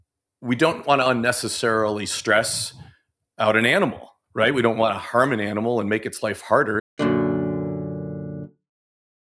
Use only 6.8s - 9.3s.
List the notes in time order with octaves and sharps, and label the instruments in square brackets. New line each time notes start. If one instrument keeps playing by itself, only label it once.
[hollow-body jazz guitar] F#2 A#2 D3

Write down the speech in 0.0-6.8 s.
we don't want to unnecessarily stress out an animal, right? We don't want to harm an animal and make its life harder.